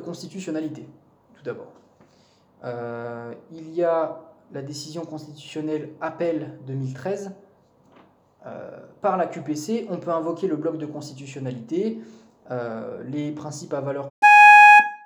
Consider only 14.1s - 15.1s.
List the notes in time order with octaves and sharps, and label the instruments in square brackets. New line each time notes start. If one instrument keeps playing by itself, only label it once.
[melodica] G#5